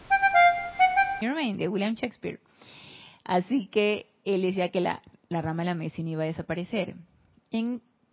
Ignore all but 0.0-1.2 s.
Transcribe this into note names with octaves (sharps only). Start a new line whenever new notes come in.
G5
G5
F5
F#5
G5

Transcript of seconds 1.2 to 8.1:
Germain, de William Shakespeare. Así que él decía que la, la rama de la medicina iba a desaparecer. En,